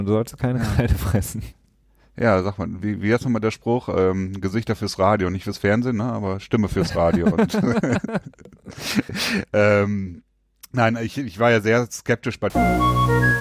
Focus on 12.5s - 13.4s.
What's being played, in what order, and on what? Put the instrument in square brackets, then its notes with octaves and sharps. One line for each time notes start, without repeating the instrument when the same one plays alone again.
[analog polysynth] B1 [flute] F5
[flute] C#6
C#6
A#4
G#6